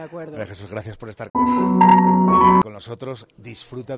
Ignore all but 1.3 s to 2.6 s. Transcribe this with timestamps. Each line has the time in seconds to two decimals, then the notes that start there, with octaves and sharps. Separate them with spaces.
1.35 B3 B5
1.58 F#3
1.81 F#3 A#5
2.04 F#3
2.28 F#3 C#6
2.41 B5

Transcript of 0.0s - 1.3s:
acuerdo. María Jesús, gracias por estar